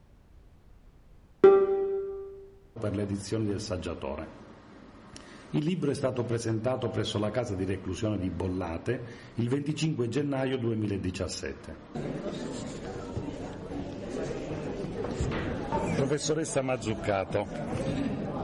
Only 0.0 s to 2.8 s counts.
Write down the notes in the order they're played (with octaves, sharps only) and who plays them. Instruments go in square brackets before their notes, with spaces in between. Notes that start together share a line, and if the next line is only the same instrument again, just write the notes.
[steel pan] G4